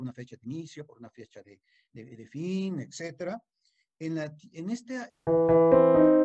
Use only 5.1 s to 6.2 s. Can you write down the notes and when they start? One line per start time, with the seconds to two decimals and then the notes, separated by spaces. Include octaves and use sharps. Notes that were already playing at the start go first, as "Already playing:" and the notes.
5.27 E3
5.49 E3
5.72 C4
5.94 D#4